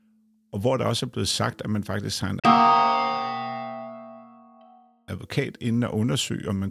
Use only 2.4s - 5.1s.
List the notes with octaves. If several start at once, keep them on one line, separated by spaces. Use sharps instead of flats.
A#3 E5 F#5 G5 C#6 D#6 E6